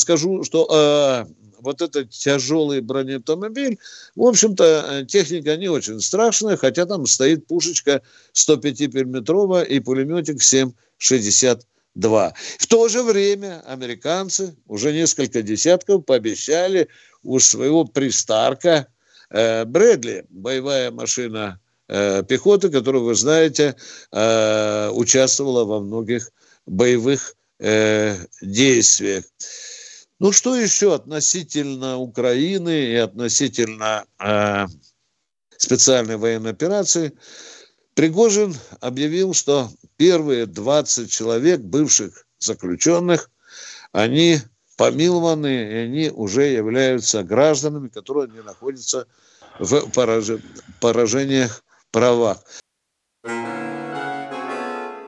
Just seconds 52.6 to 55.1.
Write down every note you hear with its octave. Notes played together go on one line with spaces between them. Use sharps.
A#2 A#4
D3 A#3 B3 C#4 E4
C#3 F#5
A3 C4 F#4 G#4
A3 B3 C#4 D#4 F4 G#4